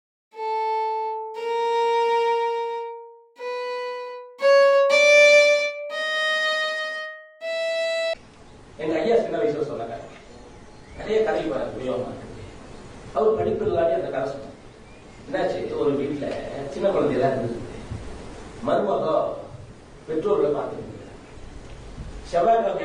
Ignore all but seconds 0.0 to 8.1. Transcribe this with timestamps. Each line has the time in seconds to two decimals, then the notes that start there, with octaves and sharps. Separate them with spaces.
0.35 A4
1.36 A#4
3.38 B4
4.39 C#5
4.90 D5
5.91 D#5
7.43 E5